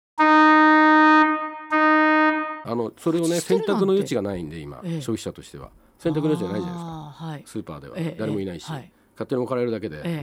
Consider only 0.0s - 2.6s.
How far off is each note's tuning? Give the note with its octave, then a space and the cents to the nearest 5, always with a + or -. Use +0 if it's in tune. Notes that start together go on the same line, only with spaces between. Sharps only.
D#4 -10
D#4 -10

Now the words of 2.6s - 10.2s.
あのそれをね選択の余地がないんで今、ええ。消費者としては。選択の余地がないじゃないですか。スーパーでは、ええ誰もいないし、勝手に置かれるだけで、ええ。